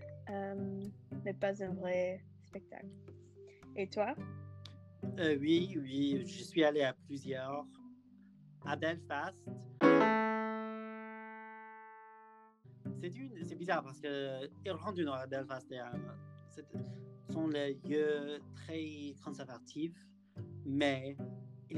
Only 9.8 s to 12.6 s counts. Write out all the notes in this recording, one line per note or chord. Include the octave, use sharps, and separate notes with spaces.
E3 B3 C#4 G#4
A3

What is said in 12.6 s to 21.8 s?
c'est bizarre parce que Irlande du Nord et Belfast sont les lieux très conservatifs, mais il